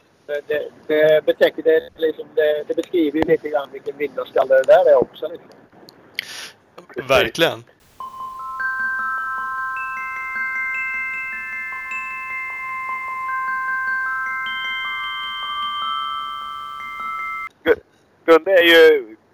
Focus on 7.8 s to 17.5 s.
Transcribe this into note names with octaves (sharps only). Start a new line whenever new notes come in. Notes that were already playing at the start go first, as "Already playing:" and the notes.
C6
C6
E6
G6
G6
E6
C6
C6
G6
E7
C7
C7
G6
C7
E7
C7
E7
A6
C7
C6
E7
C7
C7
C6
C7
C6
C6
G6
G6
G6
G6
E6
C7
G7
C7
D6
G7
G7
D6
G7
E6
E6
E6
E6
E6
C7
E6
C7